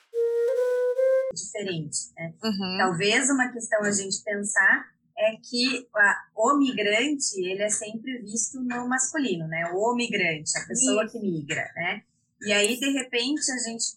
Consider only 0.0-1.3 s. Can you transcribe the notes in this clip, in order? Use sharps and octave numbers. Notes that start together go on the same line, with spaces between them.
A#4
C5
B4
C5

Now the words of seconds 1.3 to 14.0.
diferente. Né? Uhum. Talvez uma questão a gente pensar é que a, o migrante ele é sempre visto no masculino, né? O migrante, a pessoa que migra, né? E aí de repente a gente